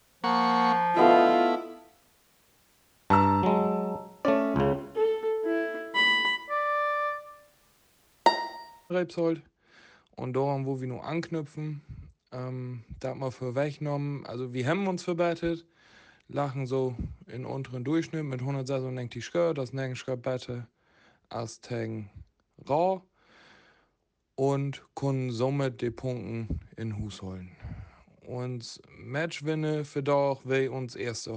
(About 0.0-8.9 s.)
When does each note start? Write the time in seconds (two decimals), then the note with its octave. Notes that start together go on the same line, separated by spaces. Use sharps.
0.24 F3 A#3 F#5 C#6
0.97 A3 B3 E4 F4 D#5
3.10 G2 A5 A#5 E6
3.43 F#3 G#3
4.25 A3 C#4 D5
4.56 C#2 C#3
4.95 A4
5.45 E4
5.95 B5
6.50 D5
8.26 A#5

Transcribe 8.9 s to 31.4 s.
Rebsold. Und daran, wo wir nur anknüpfen, ähm, da hat man für weggenommen. Also wir haben uns verbettet, lachen so in unteren Durchschnitt mit 196 Skirt, das negen Skirt bette, als Tang Raw und können somit die Punkte in Hus holen. Und Matchwinne für doch, wer uns erste